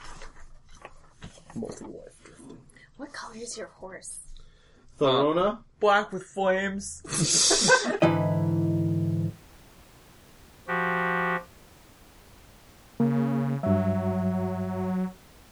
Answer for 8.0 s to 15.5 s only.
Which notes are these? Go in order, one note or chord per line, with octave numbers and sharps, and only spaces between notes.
G#2 D3 E3 E4 D#5
F3 F#4 G4
C#3 A#3
G2 F#3 E5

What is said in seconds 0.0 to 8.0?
Multi-wife drifting. What color is your horse? Thaurona. Black with flames.